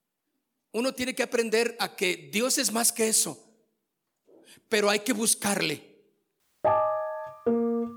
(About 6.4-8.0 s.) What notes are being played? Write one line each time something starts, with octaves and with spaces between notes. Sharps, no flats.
D#5 G#5 A5 D6
A#3